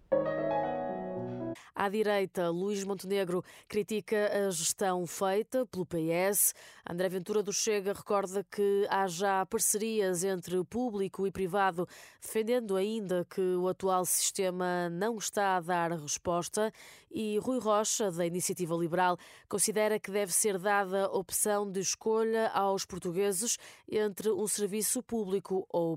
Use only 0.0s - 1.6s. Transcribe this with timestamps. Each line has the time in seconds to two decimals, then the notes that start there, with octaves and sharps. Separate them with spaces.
0.12 D#3 C#5
0.26 D#5
0.38 D#3 E5
0.51 G#5
0.63 B3 F#5
0.89 F#3
1.15 B2
1.40 E4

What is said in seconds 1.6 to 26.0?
À direita, Luís Montenegro critica a gestão feita pelo PS. André Ventura do Chega recorda que há já parcerias entre público e privado, defendendo ainda que o atual sistema não está a dar resposta. E Rui Rocha, da Iniciativa Liberal, considera que deve ser dada opção de escolha aos portugueses entre um serviço público ou